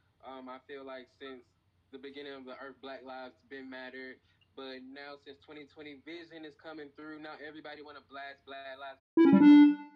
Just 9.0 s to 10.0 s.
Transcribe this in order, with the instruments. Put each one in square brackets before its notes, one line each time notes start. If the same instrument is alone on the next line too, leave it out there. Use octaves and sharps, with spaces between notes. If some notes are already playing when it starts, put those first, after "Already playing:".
[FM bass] E4
C#4
G3
D4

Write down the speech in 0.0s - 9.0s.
um, I feel like since the beginning of the Earth, Black Lives been mattered. But now since 2020 Vision is coming through, now everybody want to blast Black Lives